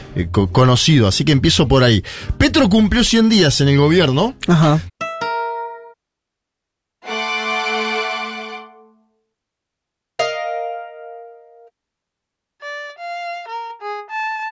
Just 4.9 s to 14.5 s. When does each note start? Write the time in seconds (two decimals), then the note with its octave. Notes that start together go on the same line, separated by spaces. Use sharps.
5.01 E5
5.21 A#4
7.07 A3 F#5 C6 D6 F#6
10.19 A#4 D#5 F5
12.61 D5
12.98 F5
13.48 A#4
13.82 G#4
14.10 A5